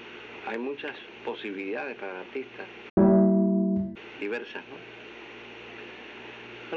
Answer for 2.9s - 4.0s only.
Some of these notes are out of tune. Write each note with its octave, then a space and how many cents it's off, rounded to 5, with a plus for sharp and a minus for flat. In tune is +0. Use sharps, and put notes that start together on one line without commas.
G3 -30 A#3 -15 E4 +0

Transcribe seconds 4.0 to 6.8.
diversas. ¿no?